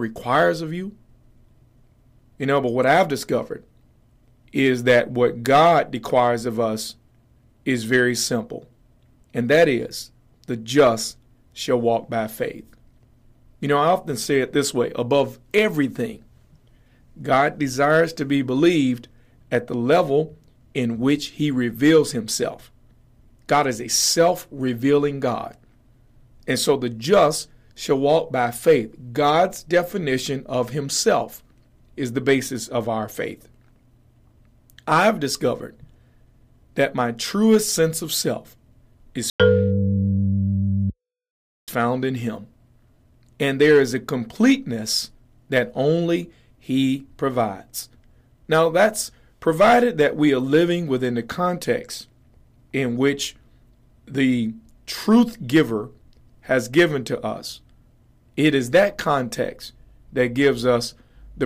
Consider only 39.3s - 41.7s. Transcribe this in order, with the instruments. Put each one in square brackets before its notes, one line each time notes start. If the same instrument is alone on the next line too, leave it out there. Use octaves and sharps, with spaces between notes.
[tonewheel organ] G2 [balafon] A4 B4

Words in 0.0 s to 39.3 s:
requires of you? You know, but what I've discovered is that what God requires of us is very simple, and that is the just shall walk by faith. You know, I often say it this way above everything, God desires to be believed at the level in which He reveals Himself. God is a self revealing God. And so the just shall walk by faith. God's definition of Himself is the basis of our faith. I've discovered that my truest sense of self is